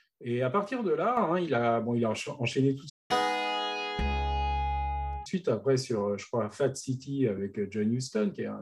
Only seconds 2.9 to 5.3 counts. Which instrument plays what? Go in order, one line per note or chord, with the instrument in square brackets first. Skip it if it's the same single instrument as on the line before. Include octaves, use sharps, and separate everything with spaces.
[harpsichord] G#3 B3 D#4 [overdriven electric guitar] G#4
[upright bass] C#2